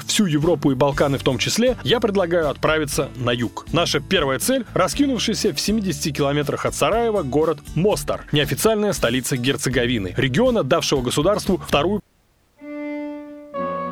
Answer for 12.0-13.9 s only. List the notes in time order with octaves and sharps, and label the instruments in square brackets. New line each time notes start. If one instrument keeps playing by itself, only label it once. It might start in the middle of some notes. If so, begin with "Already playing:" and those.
[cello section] D4
[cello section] F2 B3 [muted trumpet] C#5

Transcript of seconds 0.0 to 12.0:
всю Европу и Балканы в том числе, я предлагаю отправиться на юг. Наша первая цель– раскинувшийся в 70 километрах от Сараева город Мостар, неофициальная столица Герцеговины, региона, давшего государству вторую